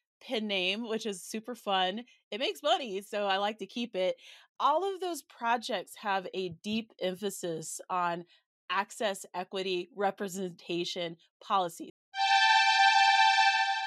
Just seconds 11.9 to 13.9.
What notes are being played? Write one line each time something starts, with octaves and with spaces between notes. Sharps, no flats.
G5 A5